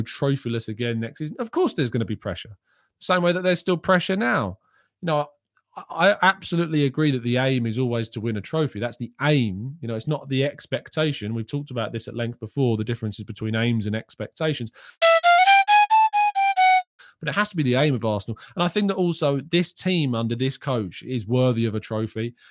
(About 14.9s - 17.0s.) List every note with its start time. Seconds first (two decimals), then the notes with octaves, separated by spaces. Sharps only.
15.02 E5
15.24 F5
15.38 F#5
15.46 G5
15.68 G#5
15.90 A5
16.13 G#5
16.35 G5
16.57 F#5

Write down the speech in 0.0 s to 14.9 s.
trophyless again next season? Of course, there's going to be pressure. Same way that there's still pressure now. You know, I absolutely agree that the aim is always to win a trophy. That's the aim. You know, it's not the expectation. We've talked about this at length before, the differences between aims and expectations,